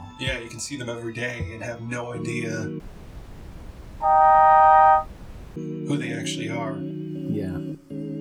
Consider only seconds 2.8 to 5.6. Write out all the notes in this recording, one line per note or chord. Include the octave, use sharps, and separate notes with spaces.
D#5 G5 A#5